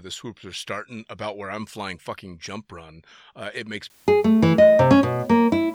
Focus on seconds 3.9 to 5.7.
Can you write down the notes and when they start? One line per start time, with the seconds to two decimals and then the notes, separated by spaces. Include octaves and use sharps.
4.08 G#4
4.24 A3
4.42 E3
4.58 D#5
4.79 C3
4.91 C#4
5.03 B2
5.29 A#3
5.52 E4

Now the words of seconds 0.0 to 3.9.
the swoops are starting about where I'm flying fucking jump run, uh, it makes